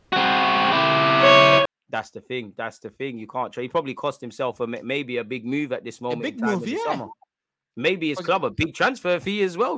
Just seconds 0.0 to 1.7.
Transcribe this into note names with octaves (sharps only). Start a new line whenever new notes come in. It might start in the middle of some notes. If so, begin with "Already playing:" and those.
C4 F#4
E4 G4
C#5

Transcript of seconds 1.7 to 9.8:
That's the thing. That's the thing. You can't. trust. He probably cost himself a maybe a big move at this moment. A big move, yeah. summer. Maybe his club a big transfer fee as well.